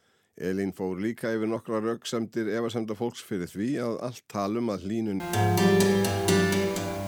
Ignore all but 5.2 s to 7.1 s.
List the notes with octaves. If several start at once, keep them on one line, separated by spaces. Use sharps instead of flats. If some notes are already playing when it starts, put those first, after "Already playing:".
Already playing: F3
G#2
G3
E3
G2
G3 D4
E3
G2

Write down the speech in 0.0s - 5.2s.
Elín fór líka yfir nokkra rauksamdir efasemda fólks fyrir því að allt talum að hlínun